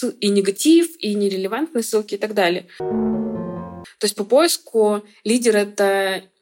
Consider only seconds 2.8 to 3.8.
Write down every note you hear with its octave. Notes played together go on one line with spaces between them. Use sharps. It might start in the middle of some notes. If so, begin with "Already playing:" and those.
Already playing: D#3 F#4 A#4
A3
D#2
F3
F2